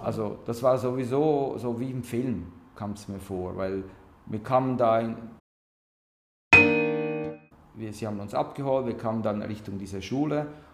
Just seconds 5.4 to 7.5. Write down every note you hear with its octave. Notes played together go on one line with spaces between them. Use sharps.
D#3 A#3 D4 D#7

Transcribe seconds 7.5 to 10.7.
wir, sie haben uns abgeholt, wir kamen dann Richtung dieser Schule